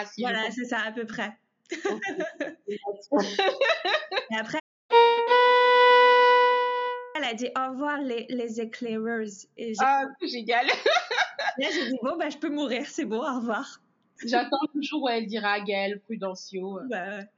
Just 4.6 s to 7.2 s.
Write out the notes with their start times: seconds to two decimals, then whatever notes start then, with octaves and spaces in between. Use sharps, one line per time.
4.91 A#4
5.29 B4